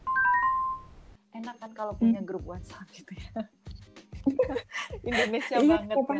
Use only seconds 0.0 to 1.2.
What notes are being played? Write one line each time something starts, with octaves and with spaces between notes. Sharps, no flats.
C6
G6
B5
A#6
C6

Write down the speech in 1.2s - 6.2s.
enak kan kalau punya hmm. grup WhatsApp gitu ya Indonesia iya, banget ya.